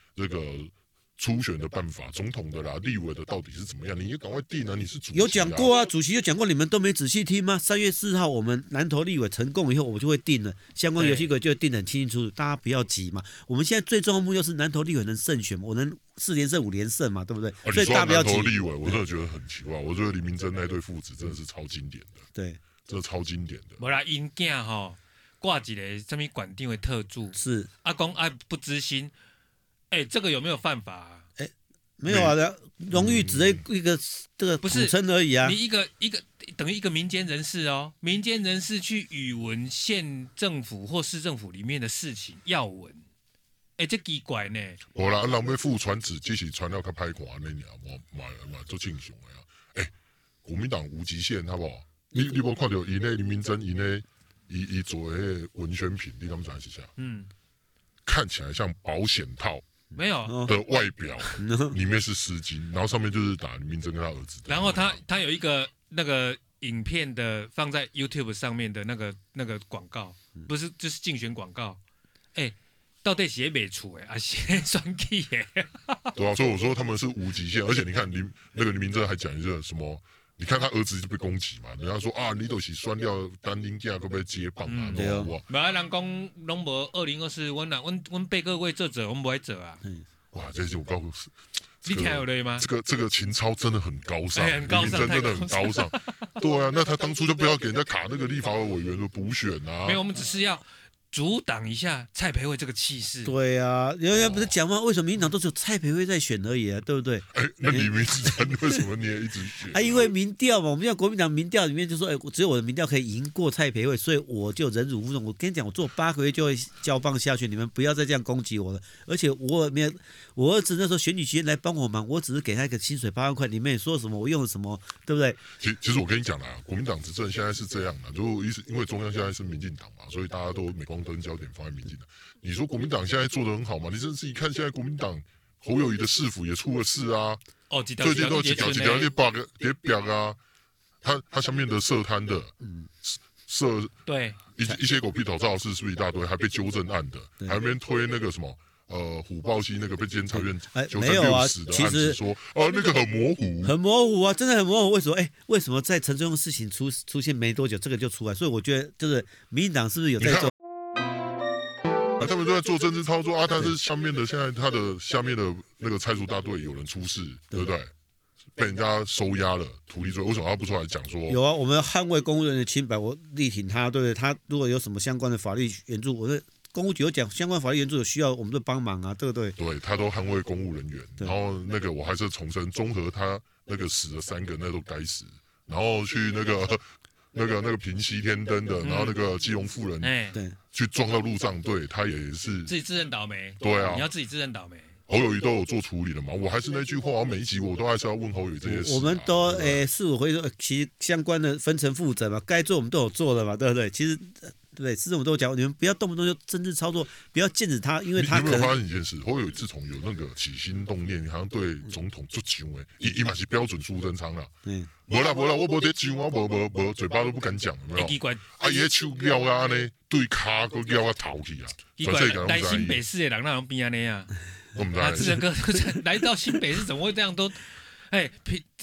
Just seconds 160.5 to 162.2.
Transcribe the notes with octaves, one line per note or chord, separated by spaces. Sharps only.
F4
B2 C4 E4 D#6 G6 B6
D5 A#6
E3 G3 A3 G4 A4 B4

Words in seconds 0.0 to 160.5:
这个。初选的办法，总统的啦，立委的到底是怎么样？你也赶快定啊！你是主席、啊、有讲过啊，主席有讲过，你们都没仔细听吗？三月四号我们南投立委成功以后，我们就会定了相关游戏规，就会定得很清清楚楚，大家不要急嘛。我们现在最重要的目标是南投立委能胜选，我能四连胜五连胜嘛，对不对？啊、所以大家不要急。立委，我真的觉得很奇怪，我觉得李明珍那对父子真的是超经典的，对，真的超经典的。没啦，因囝哈挂一个什么管定为特助，是阿公爱不知心，哎、欸，这个有没有犯法、啊？没有啊，荣誉只是一个这个统称而已啊。你一个一个等于一个民间人士哦，民间人士去语文县政府或市政府里面的事情要闻，哎，这奇怪呢。我啦，人们副传子，即使传到他拍垮那年，我买买做庆雄呀。哎，国民党无极限，好不好？你你有看到以内林明珍以内以以作为文宣品，你他们讲一下。嗯，看起来像保险套。没有的外表，里面是丝巾，然后上面就是打林明珍跟他儿子。然后他他有一个那个影片的放在 YouTube 上面的那个那个广告，不是就是竞选广告。哎，到底写美出哎，啊写双 K 耶。对啊，所以我说他们是无极限，而且你看林那个林明珍还讲一个什么？你看他儿子就被攻击嘛，人家说啊，你都是酸掉单丁架，可不可以接棒啊？对啊，没有人讲拢无二零二四，我呐，我我被各位做者，我们不会做啊。哇，这是我告诉你，你听有的吗？这个这个情操真的很高尚，很高尚，真的很高尚。对啊，那他当初就不要给人家卡那个立法委员的补选啊。没有，我们只是要。阻挡一下蔡培慧这个气势。对啊，人家不是讲吗？为什么民进党都只有蔡培慧在选而已啊？对不对？哎，那李明珍为什么你也一直选？啊，因为民调嘛，我们要国民党民调里面就说，哎，只有我的民调可以赢过蔡培慧，所以我就忍辱负重。我跟你讲，我做八个月就会交棒下去，你们不要再这样攻击我了。而且我没有，我儿子那时候选举期间来帮我忙，我只是给他一个薪水八万块，你们也说什么，我用了什么，对不对？其实，其实我跟你讲啦，国民党执政现在是这样的，就意思因为中央现在是民进党嘛，所以大家都没光灯焦点放在民进党。你说国民党现在做的很好吗？你真是一看现在国民党侯友谊的市府也出了事啊！哦，最近都几条几条那 bug 别表啊，他他下面的涉贪的，嗯，涉对一一些狗屁倒灶事是不是一大堆？还被纠正案的，还没推那个什么。呃，虎豹溪那个被监察院哎，没有啊，其实说啊，那个很模糊，很模糊啊，真的很模糊。为什么？哎，为什么在陈忠的事情出出现没多久，这个就出来？所以我觉得，就是民进党是不是有在做？